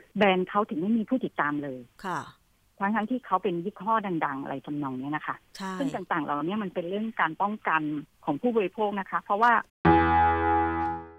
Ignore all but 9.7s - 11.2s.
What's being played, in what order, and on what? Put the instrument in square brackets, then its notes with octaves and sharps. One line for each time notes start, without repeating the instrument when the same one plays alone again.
[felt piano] E2